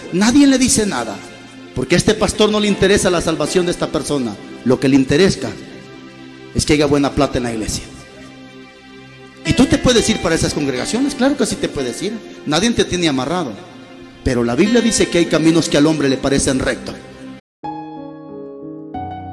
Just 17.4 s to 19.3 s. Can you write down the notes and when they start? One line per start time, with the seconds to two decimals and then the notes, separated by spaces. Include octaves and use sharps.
17.63 D#3 G#5
17.96 C#4
18.29 G#3
18.62 D#3
18.94 F#2 F#5
19.11 F#5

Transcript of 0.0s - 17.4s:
Nadie le dice nada. Porque a este pastor no le interesa la salvación de esta persona. Lo que le interesa es que haya buena plata en la iglesia. Y tú te puedes ir para esas congregaciones. Claro que sí te puedes ir. Nadie te tiene amarrado. Pero la Biblia dice que hay caminos que al hombre le parecen rectos.